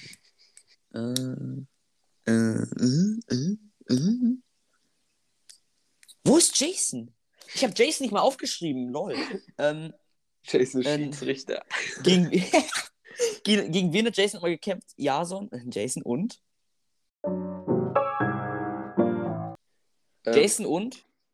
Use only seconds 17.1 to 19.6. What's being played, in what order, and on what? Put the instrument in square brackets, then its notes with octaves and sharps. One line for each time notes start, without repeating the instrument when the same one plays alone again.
[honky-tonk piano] F#2 D4
E2 G#2 C3 F#3 A#3
C#5 G#5 D6 E6
C2 G#2 G#6
G2 A#2 F3 A#3 D4
A1 E4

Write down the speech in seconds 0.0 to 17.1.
äh, äh, äh, äh, äh. Wo ist Jason? Ich habe Jason nicht mal aufgeschrieben, lol. ähm, Jason Ähm, Schiedsrichter. gegen, gegen, gegen wen hat Jason mal gekämpft? Jason, äh, Jason und?